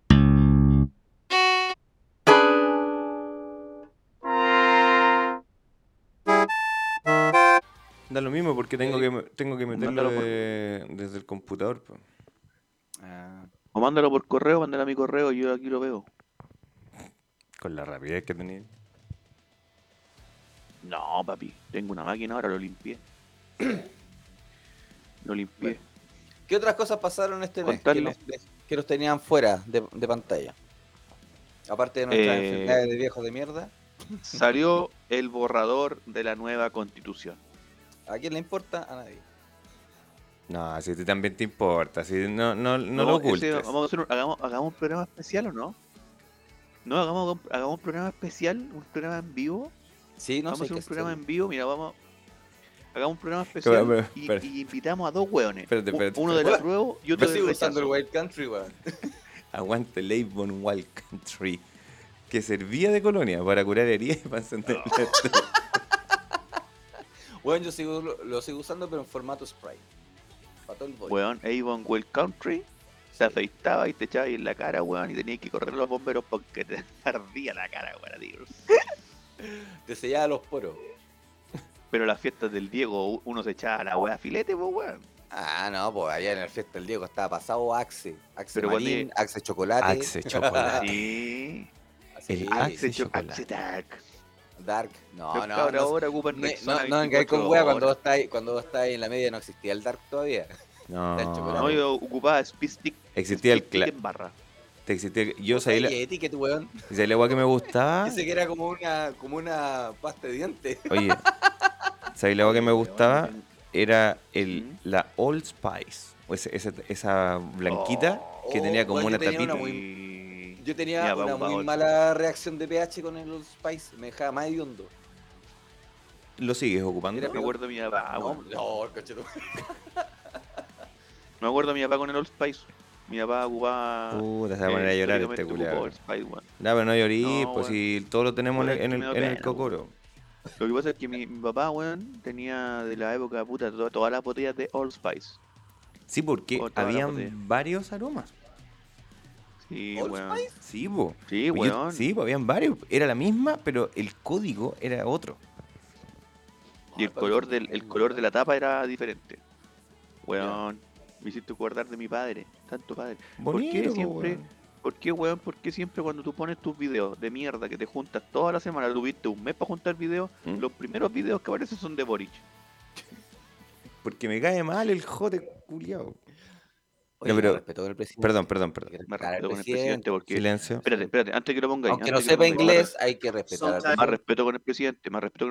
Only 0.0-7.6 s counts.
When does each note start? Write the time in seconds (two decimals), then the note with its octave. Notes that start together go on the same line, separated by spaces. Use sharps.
0.10 C#2
1.31 F#4
2.27 C#4 D4 G#4 B4
4.24 C4 F4 A#4 A#5 C6
6.28 G3 E4 G#4
6.49 A5
7.06 D#3 E5
7.33 F4 C5 G5